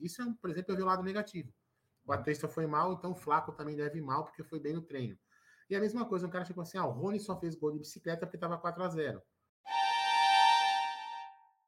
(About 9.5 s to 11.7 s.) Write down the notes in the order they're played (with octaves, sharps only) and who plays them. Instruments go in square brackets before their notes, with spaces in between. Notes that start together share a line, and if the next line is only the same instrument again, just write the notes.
[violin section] G5 A5 A#5